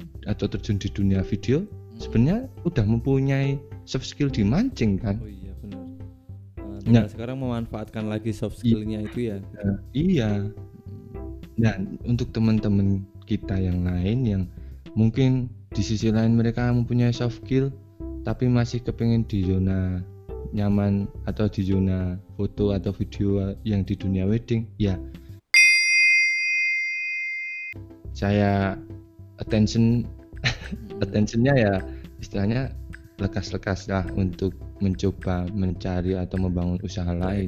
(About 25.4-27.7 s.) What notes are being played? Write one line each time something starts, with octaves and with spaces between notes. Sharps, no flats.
C7 D#7